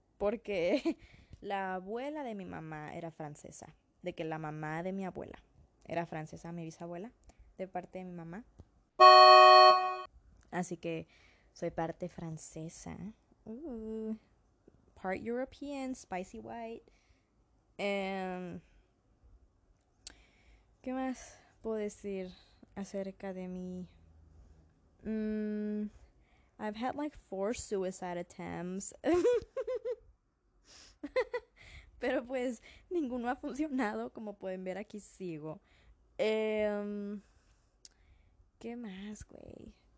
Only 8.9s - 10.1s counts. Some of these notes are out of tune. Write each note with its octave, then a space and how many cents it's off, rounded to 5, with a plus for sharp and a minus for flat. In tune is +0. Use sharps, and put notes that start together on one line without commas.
F#4 +0 D#5 +0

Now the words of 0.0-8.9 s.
porque La abuela de mi mamá era francesa, de que la mamá de mi abuela era francesa, mi bisabuela, de parte de mi mamá.